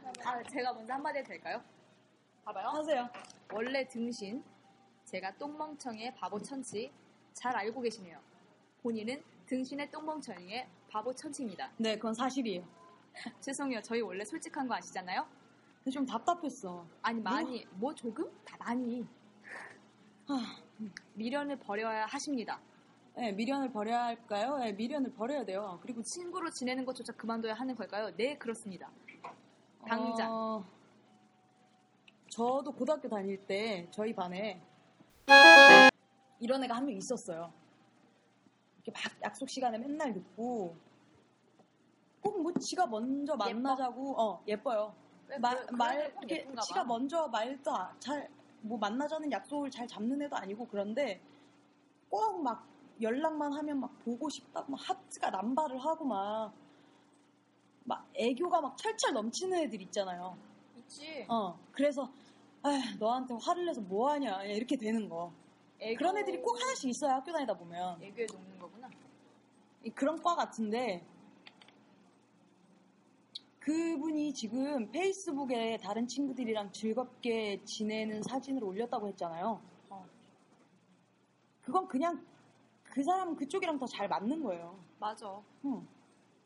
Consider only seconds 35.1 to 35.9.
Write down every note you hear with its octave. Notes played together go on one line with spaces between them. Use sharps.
C#4 G#5
E4
C#4
E3 G3 C4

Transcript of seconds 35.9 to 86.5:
이런 애가 한 명 있었어요. 이렇게 막 약속 시간에 맨날 늦고 꼭 뭐 지가 먼저 만나자고 어 예뻐요. 왜, 마- 그- 말 이렇게 지가 봐. 먼저 말도 잘 뭐 만나자는 약속을 잘 잡는 애도 아니고 그런데 꼭 막 연락만 하면 막 보고 싶다고 막 하트가 남발을 하고 막 막 애교가 막 철철 넘치는 애들 있잖아요. 있지. 어 그래서 아 너한테 화를 내서 뭐 하냐 이렇게 되는 거. 애교- 그런 애들이 꼭 하나씩 있어요 학교 다니다 보면 애교에 녹는 거구나. 이 그런 과 같은데 그분이 지금 페이스북에 다른 친구들이랑 즐겁게 지내는 사진을 올렸다고 했잖아요. 어. 그건 그냥 그 사람은 그쪽이랑 더 잘 맞는 거예요. 맞아. 응.